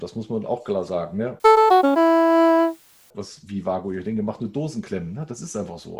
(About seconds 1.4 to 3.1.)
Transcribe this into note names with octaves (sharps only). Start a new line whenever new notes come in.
A4
A4
F#4
C#4
E4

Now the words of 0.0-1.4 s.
Das muss man auch klar sagen. Ne?